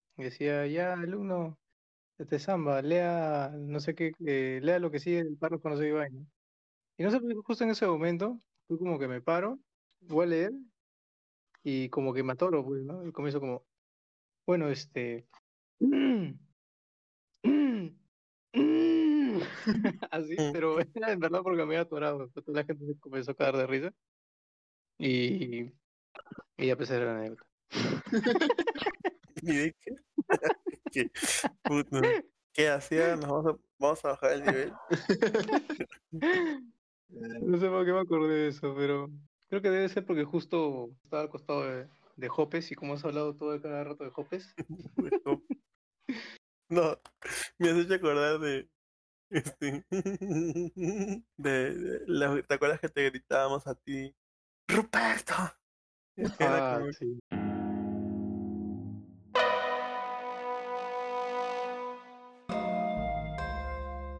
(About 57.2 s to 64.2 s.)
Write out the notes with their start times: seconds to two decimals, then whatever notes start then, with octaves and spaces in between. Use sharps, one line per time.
57.32 F2 G#2
59.35 B3 B4 D5 D#5
62.49 F#3 A3 D#4 C5 F5 D#6
62.97 A1 D#3
63.38 C#2 C5